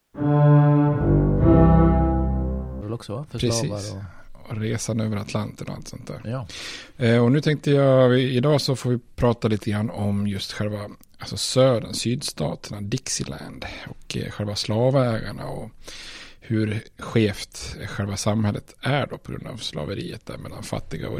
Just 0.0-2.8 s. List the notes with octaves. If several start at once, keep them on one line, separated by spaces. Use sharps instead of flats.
D3
G1
C2 E3
C2